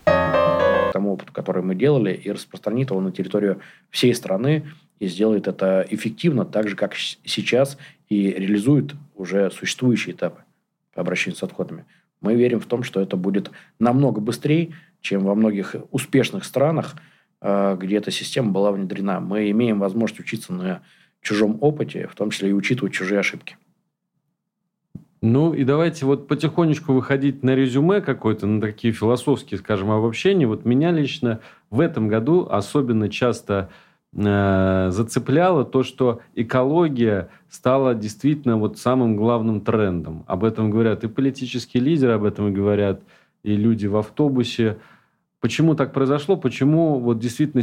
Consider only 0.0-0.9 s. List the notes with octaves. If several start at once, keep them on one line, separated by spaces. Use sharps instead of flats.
F2 C#5 D#5
F2
C5 D5
F2
B4 C#5
G3
C5